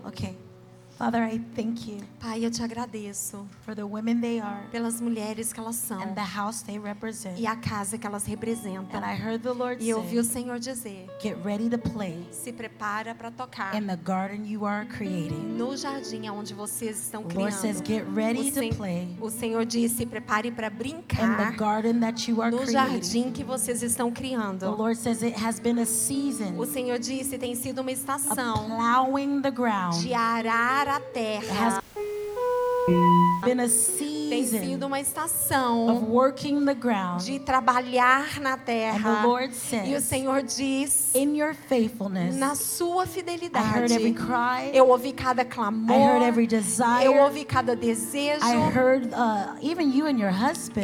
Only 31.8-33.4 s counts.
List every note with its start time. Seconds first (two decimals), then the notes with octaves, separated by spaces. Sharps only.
31.96 G#4
32.36 B4
32.88 F3 B5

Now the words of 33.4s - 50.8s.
been a Tem sido uma of estação working the ground. de trabalhar na terra. E o Senhor diz: in your faithfulness, na sua I heard fidelidade, eu ouvi cada clamor, eu ouvi cada desejo, I heard uh, even you and your husband.